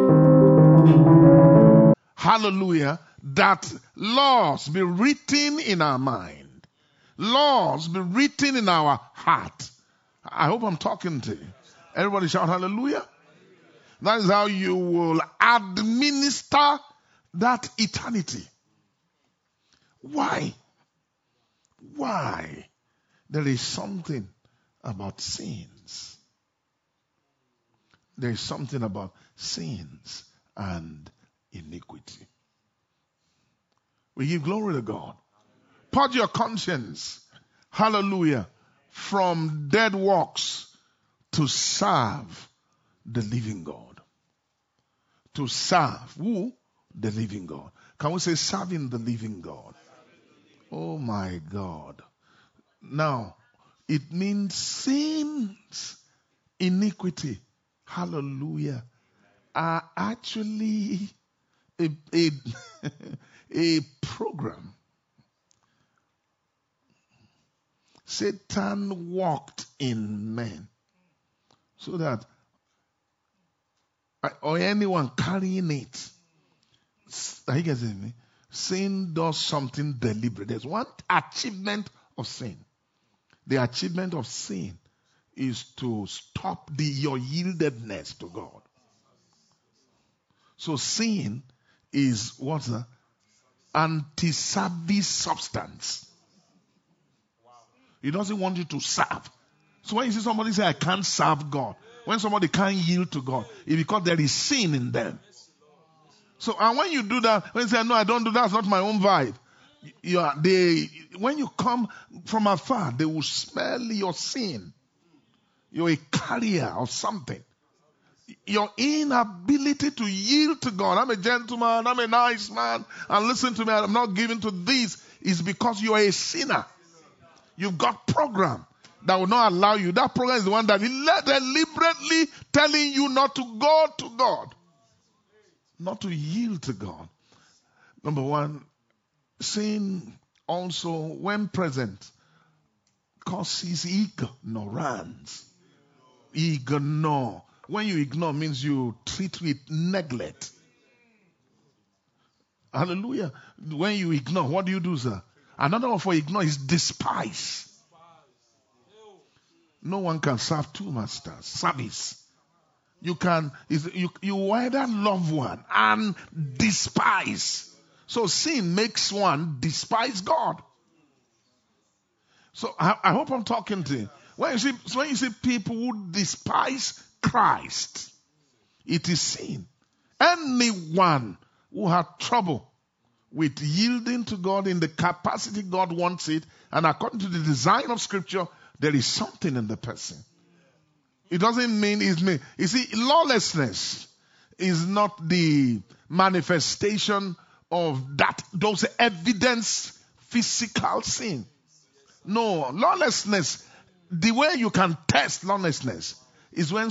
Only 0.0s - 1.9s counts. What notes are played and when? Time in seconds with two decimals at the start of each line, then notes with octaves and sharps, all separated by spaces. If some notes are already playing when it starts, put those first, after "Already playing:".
Already playing: G3 C4
0.09 D#3
0.25 C4
0.41 G3
0.58 D#3
0.74 E3
0.90 C#3
1.06 E3
1.23 C#4
1.38 E3
1.55 A3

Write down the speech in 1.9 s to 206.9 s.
hallelujah, that laws be written in our mind. Laws be written in our heart. I hope I'm talking to you. Everybody shout hallelujah. That is how you will administer that eternity. Why? Why? There is something about sins. There is something about sins and iniquity. We give glory to God. Purge your conscience. Hallelujah. From dead works to serve the living God. To serve who? The living God. Can we say serving the living God? Oh my God. Now, it means sins, iniquity. Hallelujah are actually a, a, a program. Satan walked in men so that, or anyone carrying it, are you getting me? Sin does something deliberate. There's one achievement of sin. The achievement of sin is to stop the, your yieldedness to God. So sin is what's the anti-service substance. He doesn't want you to serve. So when you see somebody say, I can't serve God, when somebody can't yield to God, it's because there is sin in them. So, and when you do that, when you say, no, I don't do that, that's not my own vibe. You are, they, when you come from afar, they will smell your sin. You're a carrier of something. Your inability to yield to God. I'm a gentleman, I'm a nice man, and listen to me, I'm not giving to this, is because you are a sinner. You've got program that will not allow you. That program is the one that is deliberately telling you not to go to God, not to yield to God. Number one, sin also, when present, causes ignorance. Ignore. When you ignore means you treat with neglect. Hallelujah. When you ignore, what do you do, sir? Another one for ignore is despise. No one can serve two masters. Service. You can, you, you either love one and despise. So sin makes one despise God. So I, I hope I'm talking to you. When you see, when you see people who despise Christ, it is sin. Anyone who had trouble with yielding to God in the capacity God wants it, and according to the design of Scripture, there is something in the person. It doesn't mean it's me. You see, lawlessness is not the manifestation of that, those evidence physical sin. No, lawlessness, the way you can test lawlessness is when